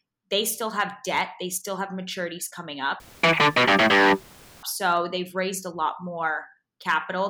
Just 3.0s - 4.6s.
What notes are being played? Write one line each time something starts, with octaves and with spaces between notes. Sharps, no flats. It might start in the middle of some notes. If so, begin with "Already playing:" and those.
E3
D3
B2
G2
A2
G2